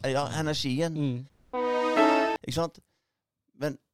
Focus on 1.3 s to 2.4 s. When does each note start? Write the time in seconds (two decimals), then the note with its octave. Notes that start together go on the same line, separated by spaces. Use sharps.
1.54 B3 D#4
1.97 C#4 E4 A4 E5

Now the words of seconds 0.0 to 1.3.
Ja, energien. Mm.